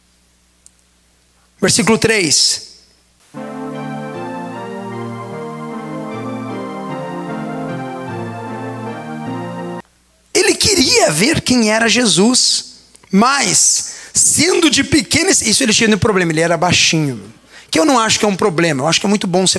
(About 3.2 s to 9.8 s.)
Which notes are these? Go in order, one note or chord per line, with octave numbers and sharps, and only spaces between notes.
D3 A3 C4
D3 A3 C4 G5
A#2 F3 C4 A5
A#2 G3 A#3 A#5
A#2 G3 A#3 C6
D#3 A#3
D#3 A3 C4
A#2 A3 C4 D6
D#3 G3 C4 C6
D3 F3 C4 A#5
D#3 A3 C4 F5
C3 F3 C4 G5
A2 F3 A#3 A5
A#2 A3 C4
D#3 A#3 G5
A#2 F3 C4 A#5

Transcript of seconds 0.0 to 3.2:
Versículo 3.